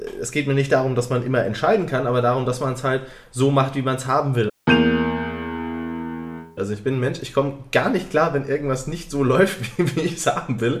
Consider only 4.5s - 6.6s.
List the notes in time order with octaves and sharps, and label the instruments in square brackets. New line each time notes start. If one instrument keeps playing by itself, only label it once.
[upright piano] E2 A#3 G6 D#7 F7